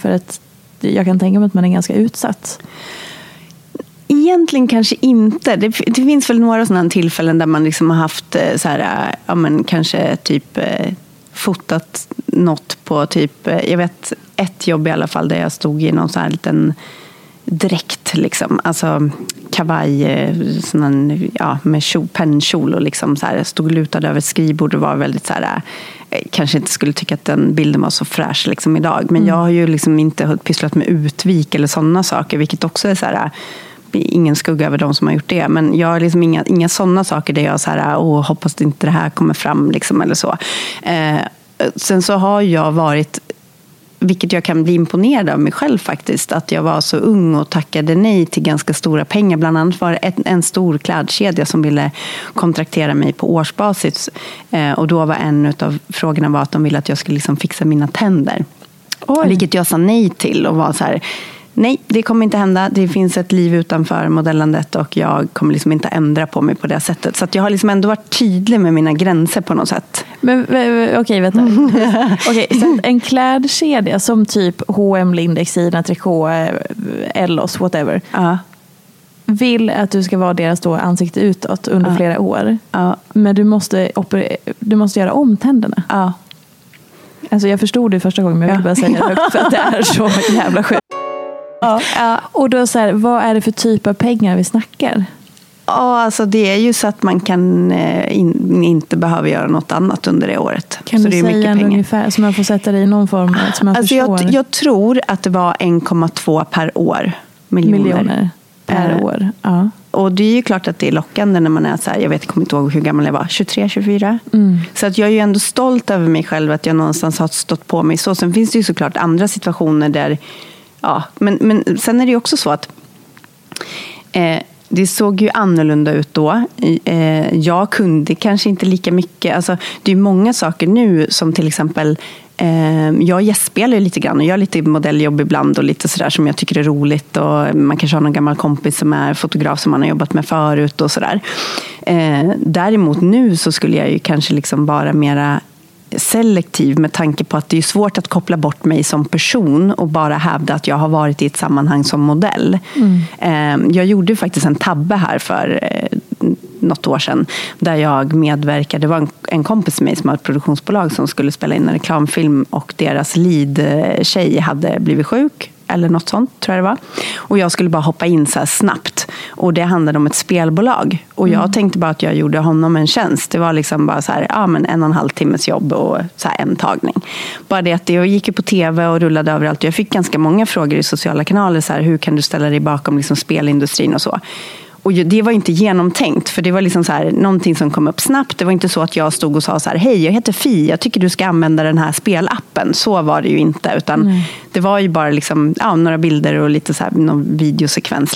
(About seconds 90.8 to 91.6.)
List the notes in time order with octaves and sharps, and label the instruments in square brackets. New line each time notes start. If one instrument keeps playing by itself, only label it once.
[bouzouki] D3 D#3 C4 [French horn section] C#4 F#4 A4 [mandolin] C#5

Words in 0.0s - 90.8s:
För att jag kan tänka mig att man är ganska utsatt. Egentligen kanske inte. Det, det finns väl några sådana tillfällen där man liksom har haft eh, så här, ja, men kanske typ eh, fotat något på typ, eh, jag vet ett jobb i alla fall där jag stod i någon sån här liten dräkt, liksom. alltså kavaj sån ja, med pennkjol och liksom så här, stod lutad över skrivbord och var väldigt så här, kanske inte skulle tycka att den bilden var så fräsch liksom idag. Men mm. jag har ju liksom inte pysslat med utvik eller sådana saker, vilket också är så här, ingen skugga över de som har gjort det. Men jag har liksom inga, inga sådana saker där jag så här, Åh, hoppas inte det här kommer fram. Liksom, eller så. Eh, sen så har jag varit vilket jag kan bli imponerad av mig själv faktiskt, att jag var så ung och tackade nej till ganska stora pengar. Bland annat var det en stor klädkedja som ville kontraktera mig på årsbasis. Eh, och då var en av frågorna var att de ville att jag skulle liksom fixa mina tänder. Oj. Vilket jag sa nej till och var så här, Nej, det kommer inte hända. Det finns ett liv utanför modellandet och jag kommer liksom inte ändra på mig på det sättet. Så jag har liksom ändå varit tydlig med mina gränser på något sätt. Men okej, okay, vänta. okay, så en klädkedja som typ H&M, Lindex, Ina, Tricot, eh, Ellos, whatever. Uh. Vill att du ska vara deras då ansikte utåt under uh. flera år. Uh. Men du måste, du måste göra om tänderna. Ja. Alltså jag förstod det första gången men jag vill bara säga det högt för att det är så jävla sjukt.